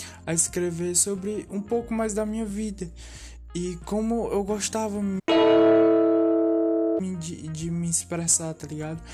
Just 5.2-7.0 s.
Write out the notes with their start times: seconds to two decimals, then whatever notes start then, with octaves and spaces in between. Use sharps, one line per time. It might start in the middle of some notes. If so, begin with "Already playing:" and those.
5.28 E4 A4 D#5 E5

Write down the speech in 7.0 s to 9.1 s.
de, de, me expressar, tá ligado?